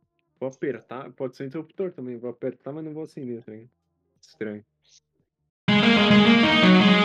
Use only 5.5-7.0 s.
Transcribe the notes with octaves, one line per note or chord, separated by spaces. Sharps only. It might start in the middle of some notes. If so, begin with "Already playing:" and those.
G#3
A#3
G#3
G#3
A#3
D#4
F#3
G#3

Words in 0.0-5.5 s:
Vou apertar, pode ser interruptor também, vou apertar, mas não vou acender, tá ligado? Estranho.